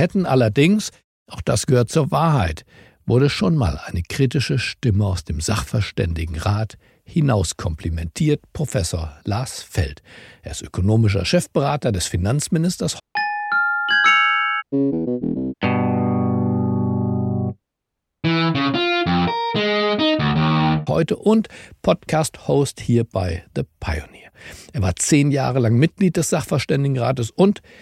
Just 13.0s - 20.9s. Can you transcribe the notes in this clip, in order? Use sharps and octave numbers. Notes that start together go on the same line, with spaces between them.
G#5 A6
F6
G6 G#6 F#7
E6 C#7 F7
C#3
E2
B2
E1
C2
G2 B2
E3
C#3
F4
F2
A#4
G#3
D#4
D2
D#2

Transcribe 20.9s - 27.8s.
heute und Podcast-Host hier bei The Pioneer. Er war zehn Jahre lang Mitglied des Sachverständigenrates und